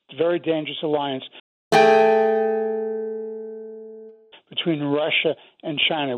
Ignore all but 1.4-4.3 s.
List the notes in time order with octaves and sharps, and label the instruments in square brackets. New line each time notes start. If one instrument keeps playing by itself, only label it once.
[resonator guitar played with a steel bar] A3 G#4 G5